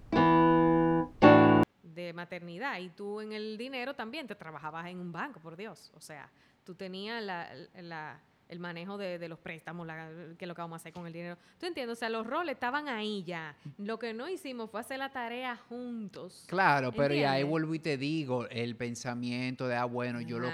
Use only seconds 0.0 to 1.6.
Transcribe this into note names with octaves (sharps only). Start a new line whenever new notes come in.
E3 B3 E4
A2 E3 A3 D4 F#4